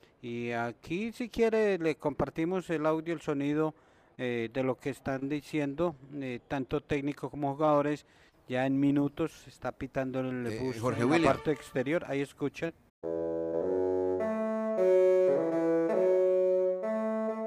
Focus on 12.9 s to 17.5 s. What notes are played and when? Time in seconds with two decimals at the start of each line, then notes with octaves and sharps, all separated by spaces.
13.03 E2
13.53 E2
13.62 F#2
14.20 A3
14.78 F#3
15.28 C#3
15.37 E3
15.52 E3
15.89 A3
15.94 F#3
16.83 A3
17.29 A3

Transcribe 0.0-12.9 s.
Y aquí si quiere le compartimos el audio, el sonido eh, de lo que están diciendo, eh, tanto técnico como jugadores. Ya en minutos está pitando el Eh, bus Jorge en la William. parte exterior, ahí escuchan.